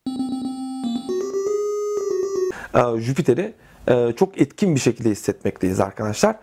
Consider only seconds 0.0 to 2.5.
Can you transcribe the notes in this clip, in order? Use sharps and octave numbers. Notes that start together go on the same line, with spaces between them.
C4
C4
C4
C4
A#3
C4
F#4
G4
G4
G#4
G4
F#4
G4
F#4